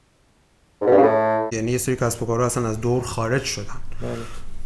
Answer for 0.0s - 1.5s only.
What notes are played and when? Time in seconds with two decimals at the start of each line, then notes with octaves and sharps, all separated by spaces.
0.82 G#2
0.87 B2
0.92 G2
0.97 C#3
1.03 A2